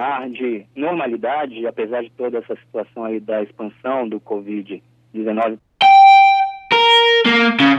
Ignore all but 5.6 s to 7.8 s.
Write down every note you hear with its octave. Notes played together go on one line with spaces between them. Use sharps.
G5
A#4
A#3
C#3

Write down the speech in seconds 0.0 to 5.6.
ar de normalidade, apesar de toda essa situação aí da expansão do Covid-19